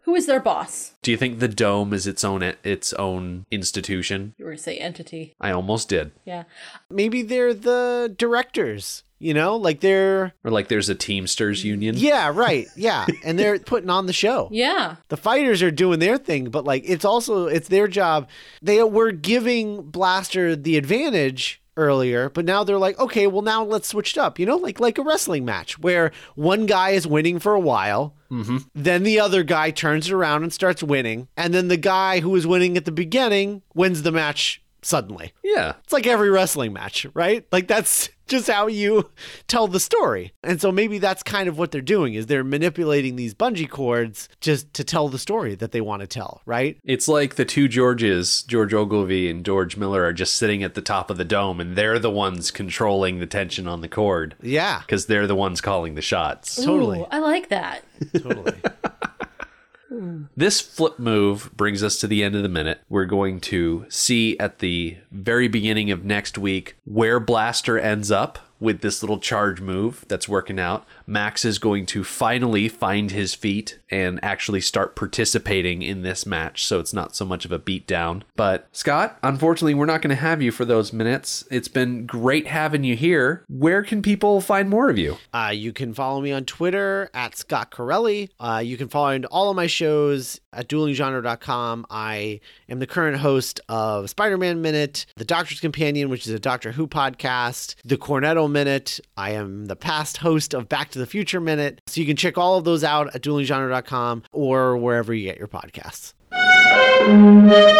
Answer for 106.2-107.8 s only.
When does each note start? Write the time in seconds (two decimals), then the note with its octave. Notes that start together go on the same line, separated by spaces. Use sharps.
106.36 F#5
106.75 C5
107.06 G#3
107.47 D#5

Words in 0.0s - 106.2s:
Who is their boss? Do you think the dome is its own its own institution? You were to say entity. I almost did. Yeah. Maybe they're the directors You know, like they're Or like there's a Teamsters union. yeah, right, yeah, and they're putting on the show. Yeah. The fighters are doing their thing, but like it's also it's their job. They were giving Blaster the advantage earlier, but now they're like, okay, well now let's switch it up. You know, like like a wrestling match where one guy is winning for a while, mm-hmm. then the other guy turns it around and starts winning, and then the guy who was winning at the beginning wins the match suddenly. Yeah. It's like every wrestling match, right? Like that's just how you tell the story. And so maybe that's kind of what they're doing is they're manipulating these bungee cords just to tell the story that they want to tell, right? It's like the two Georges, George Ogilvie and George Miller, are just sitting at the top of the dome and they're the ones controlling the tension on the cord Yeah. because they're the ones calling the shots. Totally. I like that. Totally. This flip move brings us to the end of the minute. We're going to see at the very beginning of next week where Blaster ends up with this little charge move that's working out. Max is going to finally find his feet and actually start participating in this match, so it's not so much of a beatdown. But Scott, unfortunately, we're not going to have you for those minutes. It's been great having you here. Where can people find more of you? Uh, you can follow me on Twitter at Scott Corelli. Uh, you can find all of my shows at duelinggenre.com. I am the current host of Spider Man Minute, The Doctor's Companion, which is a Doctor Who podcast, The Cornetto Minute. I am the past host of Back to the Future Minute. So you can check all of those out at duelinggenre.com or wherever you get your podcasts.